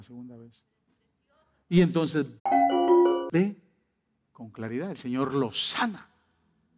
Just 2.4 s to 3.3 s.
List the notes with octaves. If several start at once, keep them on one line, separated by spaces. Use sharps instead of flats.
G5
C#4 F5
F4 G#4 C5
F4
G#4 C5